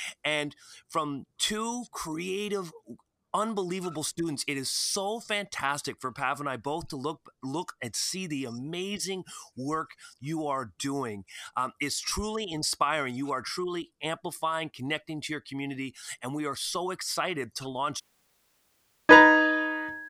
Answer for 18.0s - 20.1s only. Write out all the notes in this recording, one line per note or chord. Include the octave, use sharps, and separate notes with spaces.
D#4 B4 A#5 G#6